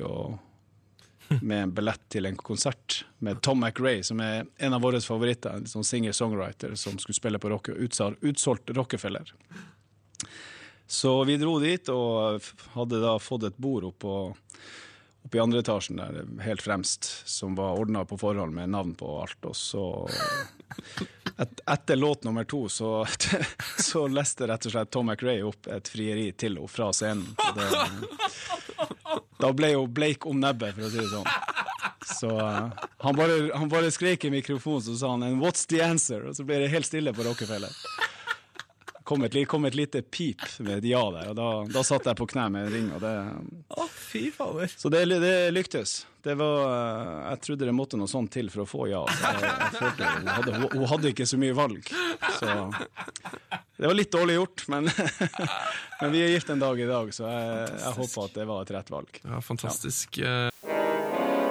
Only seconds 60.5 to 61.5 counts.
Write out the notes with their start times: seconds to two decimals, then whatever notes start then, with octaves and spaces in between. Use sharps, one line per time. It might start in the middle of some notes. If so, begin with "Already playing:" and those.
60.64 C3 D#3 E3 G3 G#3 D4
61.08 E3 F3 G3 G#3 B3 C#4